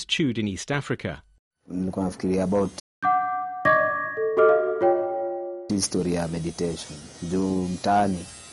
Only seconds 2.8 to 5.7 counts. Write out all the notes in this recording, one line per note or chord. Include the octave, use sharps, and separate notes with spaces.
F#5 D6 G6
D5 D#5 C#6 D6 G#6 A#6
A4
F#4 G4 A4 D#5 D6 F6
D#5 F5
F4 C#5 G5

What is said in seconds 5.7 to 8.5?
history ya meditation juu mtaani